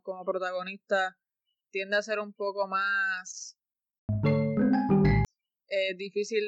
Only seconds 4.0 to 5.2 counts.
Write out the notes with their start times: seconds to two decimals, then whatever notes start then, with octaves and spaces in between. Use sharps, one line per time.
4.09 G#2
4.23 D3 A3 A4 C#5 C7
4.57 G#3 B3 C4
4.73 G5 G#5
4.89 D#3 G3 G4
5.04 A#1 A2 D3 G#5 B6 C7